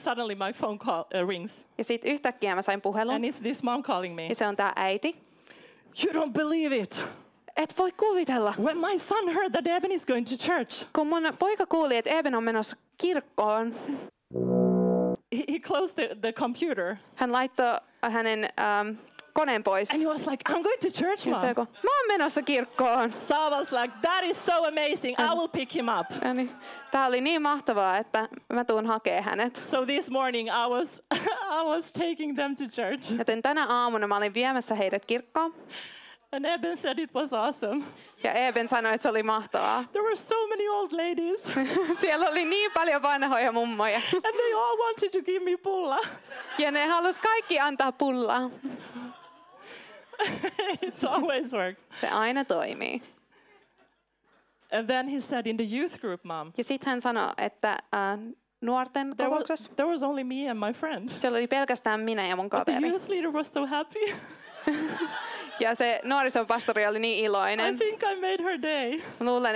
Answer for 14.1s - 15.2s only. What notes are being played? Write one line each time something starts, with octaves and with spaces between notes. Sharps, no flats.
B1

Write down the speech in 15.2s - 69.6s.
he, closed the, the computer. hän laittoi hänen ähm, koneen pois. And he was like, I'm going to church, Ja mom. kun, mä oon menossa kirkkoon. So I was like, that is so amazing. I will pick him up. Ja niin, tää oli niin mahtavaa, että mä tuun hakee hänet. So this morning I was I was taking them to church. Joten tänä aamuna mä olin viemässä heidät kirkkoon. And Eben said it was awesome. Ja Eben sanoi, että se oli mahtavaa. There were so many old ladies. Siellä oli niin paljon vanhoja mummoja. and they all wanted to give me pulla. Ja ne halus kaikki antaa pullaa. it always works. Se aina toimii. And then he said in the youth group, mom, Ja sitten hän sanoi, että äh, nuorten there was, kokouksessa there was only me and my friend. siellä oli pelkästään minä ja mun But the kaveri. youth leader was so happy. Ja se nuorisopastori oli niin I iloinen. think I made her day. Luulen,